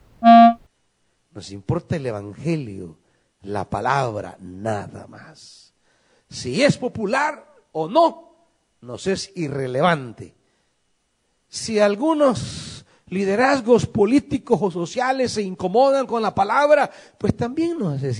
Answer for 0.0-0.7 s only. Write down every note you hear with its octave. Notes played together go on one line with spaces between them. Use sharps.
A#3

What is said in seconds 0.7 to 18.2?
Nos importa el Evangelio, la palabra, nada más. Si es popular, o no, nos es irrelevante. Si algunos liderazgos políticos o sociales se incomodan con la palabra, pues también nos es